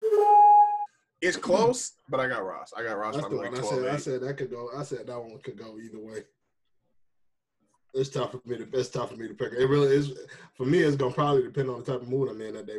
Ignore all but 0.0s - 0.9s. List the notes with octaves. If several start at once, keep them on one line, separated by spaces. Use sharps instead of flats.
A4
G#4
G#5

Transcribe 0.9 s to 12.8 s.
it's close, but I got Ross. I got Ross That's the probably one like I 12 said. I said that could go. I said that one could go either way. It's tough for me to. It's tough for me to pick. It really is. For me, it's gonna probably depend on the type of mood I'm in that day.